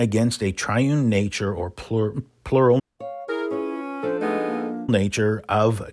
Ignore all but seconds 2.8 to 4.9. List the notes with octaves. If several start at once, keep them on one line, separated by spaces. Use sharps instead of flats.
C#5 F5
E4 G#4 A#4
C#4 F4 B4 C#5
F3 D4 F4 A4 C5
G#3 A3 B3 D#4
A#3